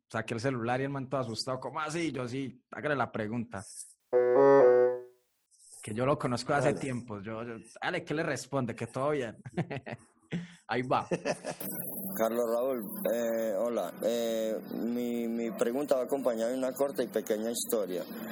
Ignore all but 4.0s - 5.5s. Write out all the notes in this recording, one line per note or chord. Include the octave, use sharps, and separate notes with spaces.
B2
C#3
B2